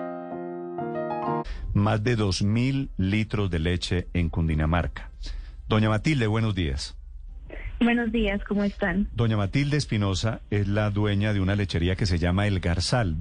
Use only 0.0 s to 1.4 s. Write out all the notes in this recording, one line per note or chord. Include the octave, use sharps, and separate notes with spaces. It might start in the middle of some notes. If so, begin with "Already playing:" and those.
Already playing: F3 C4 F4 D#5
F3 C4 F4
D#3 A#3 F4 F5
D#5
G#5
C6
D#3 A#3 F4 A#5